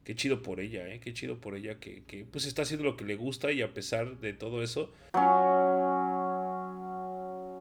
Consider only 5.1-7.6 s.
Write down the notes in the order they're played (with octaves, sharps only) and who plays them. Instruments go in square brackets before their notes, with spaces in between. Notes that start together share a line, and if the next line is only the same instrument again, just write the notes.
[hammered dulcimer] F#3 C#4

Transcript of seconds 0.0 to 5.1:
Qué chido por ella, ¿eh? Qué chido por ella que, que, pues está haciendo lo que le gusta y a pesar de todo eso,